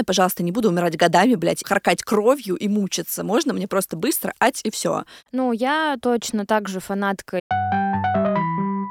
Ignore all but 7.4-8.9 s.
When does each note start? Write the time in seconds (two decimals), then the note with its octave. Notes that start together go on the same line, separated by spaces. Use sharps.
7.51 G2 F#5
7.72 G3 G5
7.93 G2 A5
8.04 F#5
8.14 G3 E5
8.25 D#5
8.36 E3 B5
8.58 G3